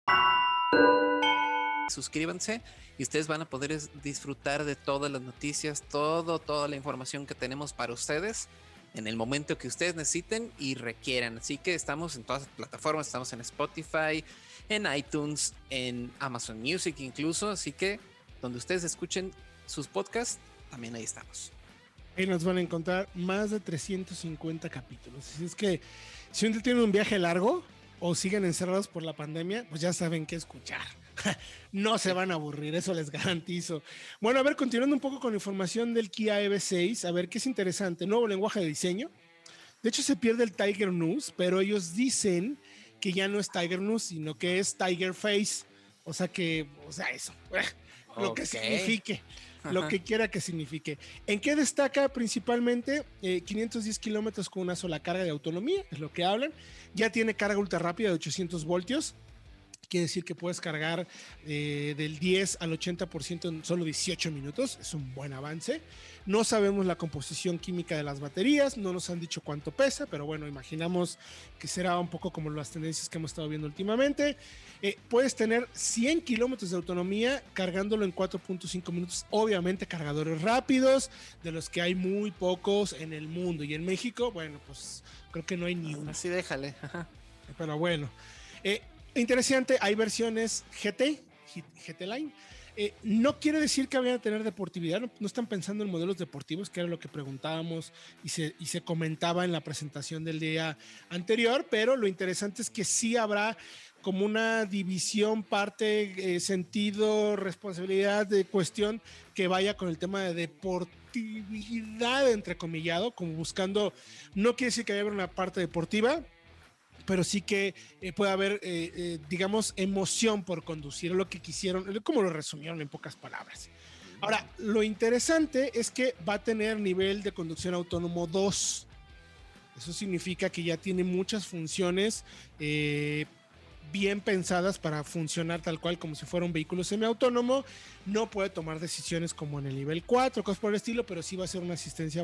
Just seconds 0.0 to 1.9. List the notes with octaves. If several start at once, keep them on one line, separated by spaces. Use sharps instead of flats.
B5 C#6 E6 F#6 B6 F7
D4 B4 D5 F#6
A5 C#7 G7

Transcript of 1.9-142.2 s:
suscríbanse y ustedes van a poder disfrutar de todas las noticias, todo, toda la información que tenemos para ustedes en el momento que ustedes necesiten y requieran. Así que estamos en todas las plataformas, estamos en Spotify, en iTunes, en Amazon Music incluso. Así que donde ustedes escuchen sus podcasts, también ahí estamos. Ahí nos van a encontrar más de 350 capítulos. Así es que si usted tiene un viaje largo, o siguen encerrados por la pandemia, pues ya saben qué escuchar. no se van a aburrir, eso les garantizo. Bueno, a ver, continuando un poco con información del Kia EV6, a ver qué es interesante, nuevo lenguaje de diseño. De hecho, se pierde el Tiger News, pero ellos dicen que ya no es Tiger News, sino que es Tiger Face. O sea que, o sea, eso, lo que signifique lo que quiera que signifique. ¿En qué destaca principalmente? 510 eh, kilómetros con una sola carga de autonomía, es lo que hablan. Ya tiene carga ultra rápida de 800 voltios. Quiere decir que puedes cargar eh, del 10 al 80% en solo 18 minutos. Es un buen avance. No sabemos la composición química de las baterías. No nos han dicho cuánto pesa, pero bueno, imaginamos que será un poco como las tendencias que hemos estado viendo últimamente. Eh, puedes tener 100 kilómetros de autonomía cargándolo en 4.5 minutos. Obviamente cargadores rápidos, de los que hay muy pocos en el mundo. Y en México, bueno, pues creo que no hay ni uno. Así déjale. Pero bueno. Eh, interesante, hay versiones GT, GT Line. Eh, no quiere decir que vayan a tener deportividad, no, están pensando en modelos deportivos, que era lo que preguntábamos y se, y se comentaba en la presentación del día anterior, pero lo interesante es que sí habrá como una división, parte, eh, sentido, responsabilidad de cuestión que vaya con el tema de deportividad, entrecomillado, como buscando, no quiere decir que haya una parte deportiva, pero sí que eh, puede haber, eh, eh, digamos, emoción por conducir, lo que quisieron, como lo resumieron en pocas palabras. Ahora, lo interesante es que va a tener nivel de conducción autónomo 2. Eso significa que ya tiene muchas funciones bien pensadas para funcionar tal cual como si fuera un vehículo semiautónomo. No puede tomar decisiones como en el nivel 4, cosas por el estilo, pero sí va a ser una asistencia